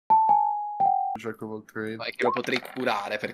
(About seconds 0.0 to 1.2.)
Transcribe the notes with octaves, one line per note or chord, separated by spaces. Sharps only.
A5
G#5
G5
F#5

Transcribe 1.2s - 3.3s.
Jack of all Trade. Ma è che lo potrei curare, per